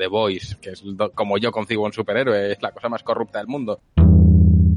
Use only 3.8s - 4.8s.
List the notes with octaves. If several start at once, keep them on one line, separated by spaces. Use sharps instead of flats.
E2 G2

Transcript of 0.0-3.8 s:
The Voice, que es como yo concibo un superhéroe, es la cosa más corrupta del mundo.